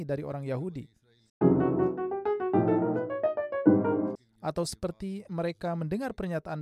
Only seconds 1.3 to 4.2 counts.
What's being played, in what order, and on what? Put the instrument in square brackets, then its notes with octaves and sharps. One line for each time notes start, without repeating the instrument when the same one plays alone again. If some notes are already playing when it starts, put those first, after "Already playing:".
[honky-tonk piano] F1 E2 C#3 F#3 [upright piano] G#4
[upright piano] F#4
F#4
F#4
G4
G#4
F#4
[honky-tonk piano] B1 A2 F3 [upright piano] G4
[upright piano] A4
A#4
B4
C#5
D#5
D5
C#5
[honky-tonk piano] A#1 G#2 D#3 G3 C4 [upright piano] B4
[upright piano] A#4